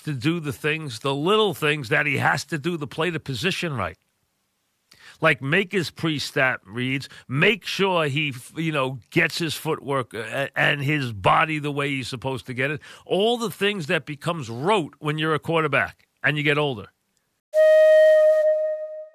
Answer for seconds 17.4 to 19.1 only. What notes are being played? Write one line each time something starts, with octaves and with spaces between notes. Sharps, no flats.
D#5